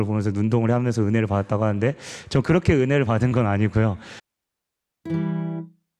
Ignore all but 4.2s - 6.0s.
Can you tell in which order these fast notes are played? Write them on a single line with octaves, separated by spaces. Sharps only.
E4 E3 G3